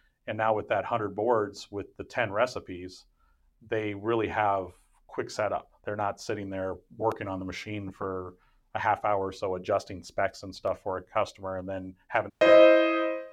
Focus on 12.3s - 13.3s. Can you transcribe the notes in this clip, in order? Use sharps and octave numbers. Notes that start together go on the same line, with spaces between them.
E4 C5 D#5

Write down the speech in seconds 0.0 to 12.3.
And now with that 100 boards, with the 10 recipes, they really have quick setup. They're not sitting there working on the machine for a half hour or so, adjusting specs and stuff for a customer, and then having